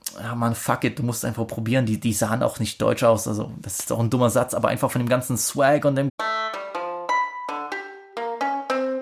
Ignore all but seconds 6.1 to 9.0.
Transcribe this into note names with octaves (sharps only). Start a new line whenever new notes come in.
A3
G3
F3
B5
D3
G4
A#3
C#4
C4